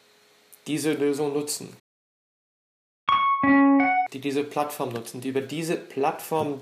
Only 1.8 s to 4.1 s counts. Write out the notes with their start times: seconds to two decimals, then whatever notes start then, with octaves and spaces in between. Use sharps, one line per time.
3.09 C#6
3.43 C#4
3.80 F#5